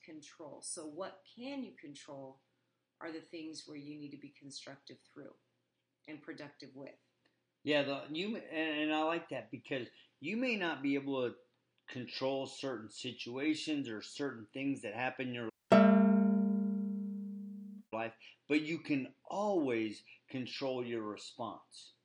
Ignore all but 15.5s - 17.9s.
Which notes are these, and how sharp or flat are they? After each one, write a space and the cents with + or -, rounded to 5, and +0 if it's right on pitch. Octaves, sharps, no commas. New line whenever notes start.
G3 +35 A#3 -40 E5 +0